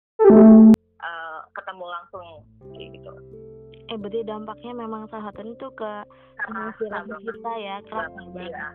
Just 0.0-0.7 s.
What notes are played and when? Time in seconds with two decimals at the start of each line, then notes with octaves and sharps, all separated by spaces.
0.19 A4
0.24 G4
0.30 A3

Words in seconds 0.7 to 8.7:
uh, ketemu langsung kayak gitu eh berarti dampaknya memang salah satu itu ke penghasilan kita ya kerasa banget ya.